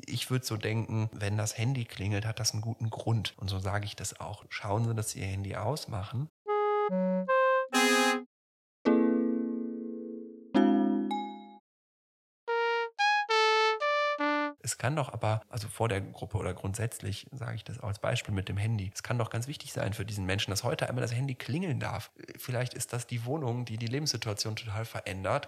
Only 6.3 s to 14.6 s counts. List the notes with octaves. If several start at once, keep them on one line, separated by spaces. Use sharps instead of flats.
G#4
F#3
C5
B3 C4 G#4
A#3 C4 E4 G#4 A4 B4
G#3 C4 D4 E4 F#4 F5
G#5
A#4
G#5
A4
D5
D4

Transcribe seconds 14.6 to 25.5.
Es kann doch aber, also vor der Gruppe oder grundsätzlich sage ich das auch als Beispiel mit dem Handy. Es kann doch ganz wichtig sein für diesen Menschen, dass heute einmal das Handy klingeln darf. Vielleicht ist das die Wohnung, die die Lebenssituation total verändert.